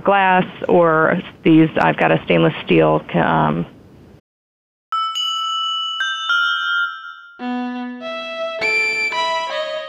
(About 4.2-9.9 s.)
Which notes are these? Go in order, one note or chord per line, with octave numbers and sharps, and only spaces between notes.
E6
F#7
G6
F6
B3
E5
A4 D7
E5 B5
C#5 D#5